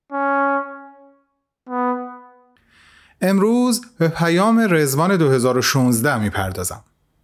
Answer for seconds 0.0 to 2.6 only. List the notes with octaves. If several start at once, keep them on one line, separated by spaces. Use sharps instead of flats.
C#4
B3